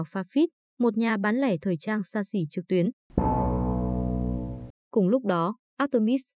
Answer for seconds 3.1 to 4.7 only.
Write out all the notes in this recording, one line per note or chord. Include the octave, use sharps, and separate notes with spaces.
B1 A2